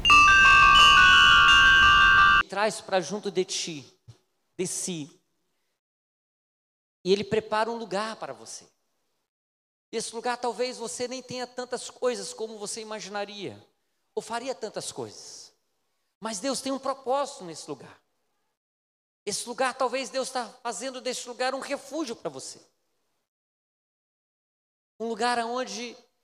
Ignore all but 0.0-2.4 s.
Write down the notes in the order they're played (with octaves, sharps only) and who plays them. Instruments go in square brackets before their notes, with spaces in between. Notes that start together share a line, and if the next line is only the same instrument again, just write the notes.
[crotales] F7
D6 E7
G6
C#6
C#6
F#7
D6 F7
F#6
F6
F6
G6 F7
G6
D6
G6
D6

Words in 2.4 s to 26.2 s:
traz para junto de ti, de si. E ele prepara um lugar para você. Esse lugar talvez você nem tenha tantas coisas como você imaginaria ou faria tantas coisas. Mas Deus tem um propósito nesse lugar. Esse lugar, talvez Deus está fazendo desse lugar um refúgio para você. Um lugar onde